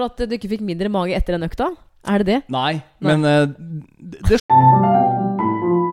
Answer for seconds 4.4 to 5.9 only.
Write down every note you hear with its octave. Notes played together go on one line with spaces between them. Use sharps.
C3 A5
A5
G3
F5
B2 G5
G3
A2 B5
F3